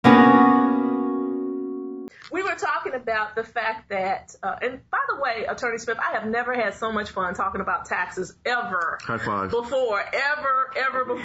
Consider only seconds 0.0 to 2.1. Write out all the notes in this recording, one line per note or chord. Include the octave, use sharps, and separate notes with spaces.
A#3 B3 C#4 F#4